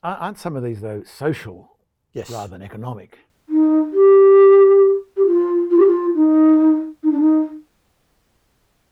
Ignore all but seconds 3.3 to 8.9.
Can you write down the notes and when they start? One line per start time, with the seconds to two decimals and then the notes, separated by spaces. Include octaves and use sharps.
3.49 D#4
3.93 G4
5.17 G4
5.27 F4
5.71 F4
5.79 G4
5.86 F4
6.15 D#4
7.03 D#4
7.12 D4
7.20 D#4